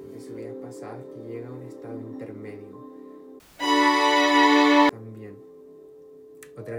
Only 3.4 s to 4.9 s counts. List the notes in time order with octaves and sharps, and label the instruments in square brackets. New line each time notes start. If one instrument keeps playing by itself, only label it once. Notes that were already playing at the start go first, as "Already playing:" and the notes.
[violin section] D4 F#4 A4 B5